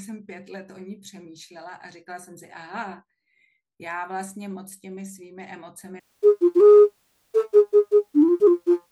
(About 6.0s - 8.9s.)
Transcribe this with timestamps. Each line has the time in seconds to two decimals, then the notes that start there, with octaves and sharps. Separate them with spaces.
6.23 G#4
6.41 F4
6.55 F4
6.60 G#4
7.34 A4
7.53 G#4
7.73 G#4
7.92 G#4
8.15 D4
8.22 E4
8.28 F4
8.41 G#4
8.47 F4
8.67 F4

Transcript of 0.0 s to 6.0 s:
jsem pět let o ní přemýšlela a říkala jsem si, aha, já vlastně moc s těmi svými emocemi